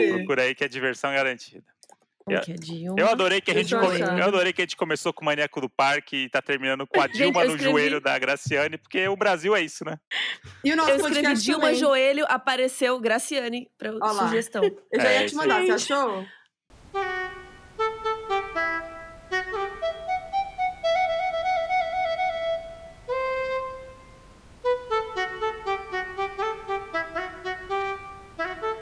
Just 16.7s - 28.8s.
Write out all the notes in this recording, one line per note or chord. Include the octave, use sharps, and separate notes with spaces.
G4
F#4
A4
A4
G4
E4
F#4
A4
G4
E5
F#5
G5
F#5
E5
F#5
E5
F#5
E5
F#5
E5
F#5
E5
F#5
E5
F#5
E5
B4
C5
B4
A4
F#4
A4
G4
F#4
G4
G4
A4
G4
E4
E4
F#4
F#4
G4
E4
F#4
A4